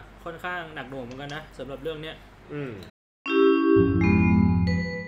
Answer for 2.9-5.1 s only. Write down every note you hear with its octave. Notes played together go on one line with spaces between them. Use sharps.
C#4 E4 G4
G#1 F2 F3
G#3 B3
B4